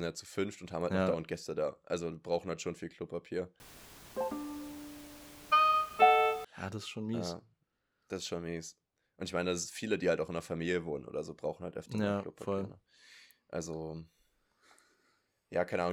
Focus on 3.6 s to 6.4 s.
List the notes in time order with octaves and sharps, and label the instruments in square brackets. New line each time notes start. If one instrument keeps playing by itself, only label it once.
[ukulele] C5 A5
D4
[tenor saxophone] D#5
[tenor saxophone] A4 [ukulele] D#5 F#5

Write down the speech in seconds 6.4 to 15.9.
Ja, das ist schon mies. Ja, das ist schon mies. Und ich meine, viele, die halt auch in der Familie wohnen oder so, brauchen halt öfter Ja, Klopapier. voll. Ne? Also, ja, keine Ahnung.